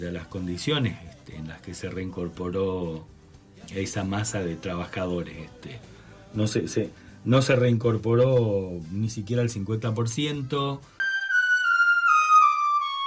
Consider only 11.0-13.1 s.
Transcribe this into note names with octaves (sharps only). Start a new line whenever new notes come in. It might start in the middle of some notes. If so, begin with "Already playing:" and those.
Already playing: G6
G6
F#6
F6
F6
D#6
D6
C#6